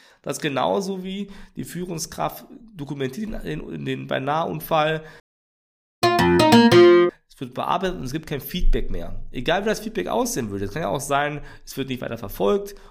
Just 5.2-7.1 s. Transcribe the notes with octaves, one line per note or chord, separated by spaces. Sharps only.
F4
F2
D#4
A#3
F3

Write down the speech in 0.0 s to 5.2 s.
Das genauso wie die Führungskraft dokumentiert in, in den Beinaheunfall,